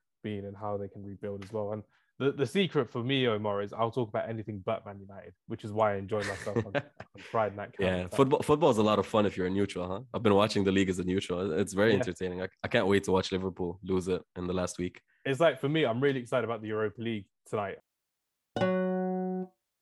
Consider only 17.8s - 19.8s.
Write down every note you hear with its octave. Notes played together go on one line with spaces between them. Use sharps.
F#3 F#5